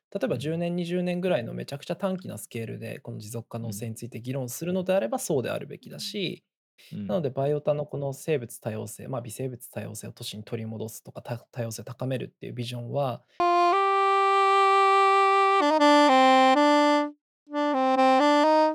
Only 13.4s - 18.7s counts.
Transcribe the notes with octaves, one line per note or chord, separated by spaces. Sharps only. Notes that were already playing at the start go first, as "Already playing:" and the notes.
Already playing: F4
G4
D4
D#4
D4
C4
D4
D4
C4
C4
D4
D#4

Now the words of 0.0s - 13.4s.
例えば10年20年ぐらいのめちゃくちゃ短期なスケールでこの持続可能性について議論するのであればそうであるべきだし、うん、なのでバイオタのこの生物多様性、まあ、微生物多様性を都市に取り戻すとか多様性を高めるっていうビジョンは